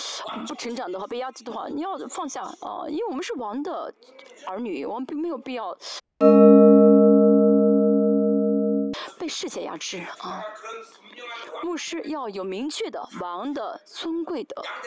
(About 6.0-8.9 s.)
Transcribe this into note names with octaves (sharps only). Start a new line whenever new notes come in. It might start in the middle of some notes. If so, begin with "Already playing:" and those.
G#3 C#4 A#4 D#5 E6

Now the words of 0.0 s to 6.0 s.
不成长的话，被压制的话，你要放下啊，因为我们是王的儿女，我们并没有必要